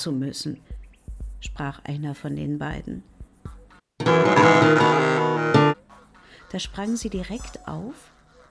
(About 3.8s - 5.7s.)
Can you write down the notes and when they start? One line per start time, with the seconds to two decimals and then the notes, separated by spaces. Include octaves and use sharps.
4.00 D#3
4.06 F#2 E3
4.25 G#2 F#3
4.35 G2 D#3
4.43 G#2 E3
4.55 E3
4.62 A#2 D#3
4.75 A#2
4.80 B2 D#3
4.93 C#3
4.98 C3
5.18 B2
5.36 A#2
5.54 D3